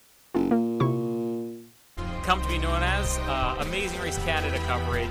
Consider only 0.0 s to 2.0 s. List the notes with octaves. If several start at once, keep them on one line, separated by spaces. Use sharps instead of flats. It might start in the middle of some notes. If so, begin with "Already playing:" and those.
F#1 F4
A#2 A#3
C3 E4 C#6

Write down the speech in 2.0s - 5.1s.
come to be known as, uh, Amazing Race Canada coverage.